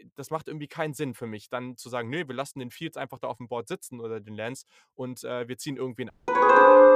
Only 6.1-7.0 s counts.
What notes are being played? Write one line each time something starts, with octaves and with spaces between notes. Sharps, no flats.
B4
C#5
G#4
C5
D4